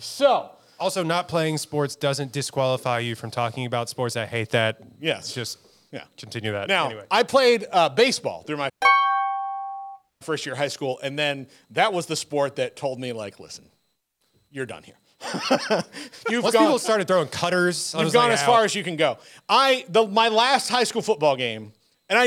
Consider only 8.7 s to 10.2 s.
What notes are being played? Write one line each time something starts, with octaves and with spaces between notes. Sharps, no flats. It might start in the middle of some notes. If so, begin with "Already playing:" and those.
G5 C#6